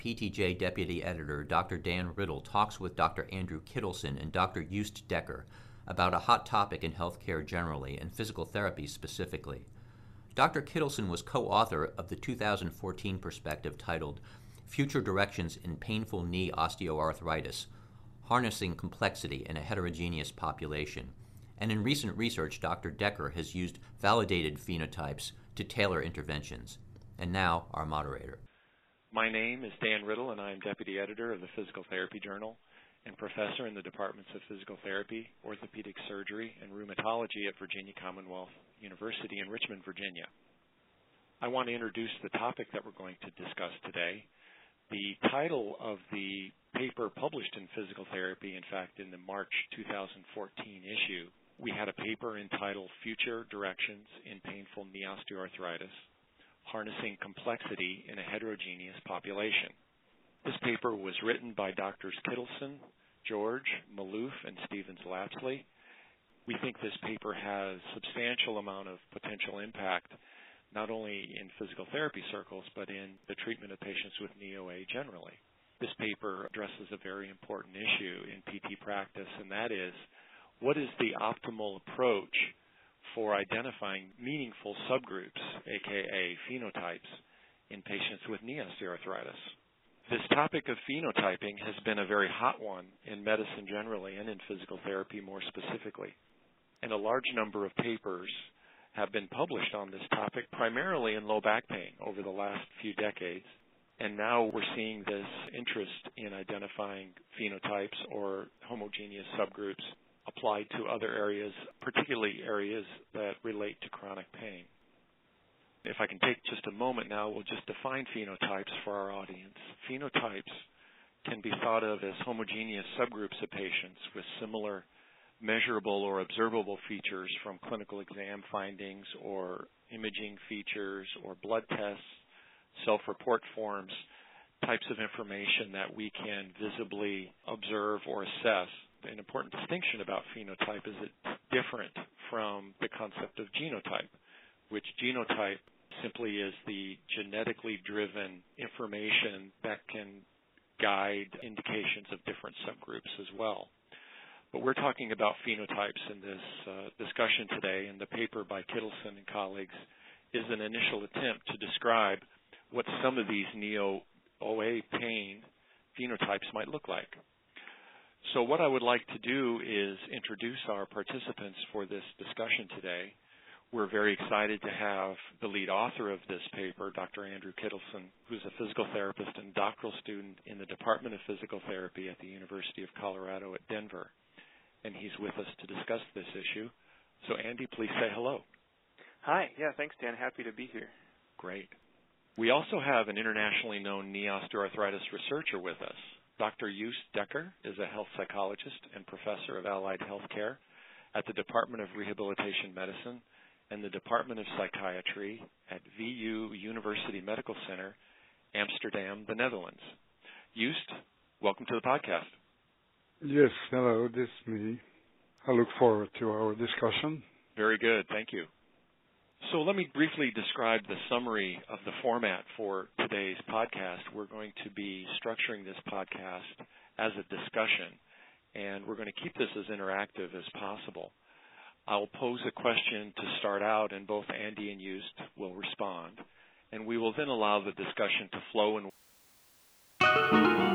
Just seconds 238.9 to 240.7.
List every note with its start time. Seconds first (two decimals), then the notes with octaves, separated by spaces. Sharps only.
240.01 F#4 D#5 F#6
240.16 A4
240.32 A3 D#4 F#4 A#4
240.44 F4 G#5 F6
240.58 G3 A#3 F5 F#5